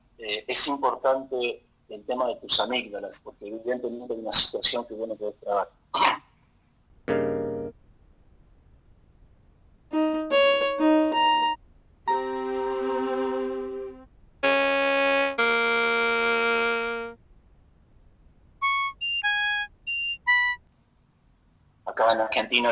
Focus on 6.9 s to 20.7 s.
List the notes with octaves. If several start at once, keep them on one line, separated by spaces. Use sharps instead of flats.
G2 C#3 A#3 D#4
D#4
C#5
D#4
A#5
C4 G4 A#5
C#4
A#3
C#6
F7
G#5
F7
B5